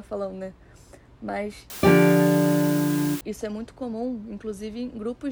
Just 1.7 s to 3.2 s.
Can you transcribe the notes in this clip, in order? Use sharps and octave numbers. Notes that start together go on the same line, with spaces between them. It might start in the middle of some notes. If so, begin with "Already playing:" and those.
D3 F3 G4 D5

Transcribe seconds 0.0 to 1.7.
falando, né? Mas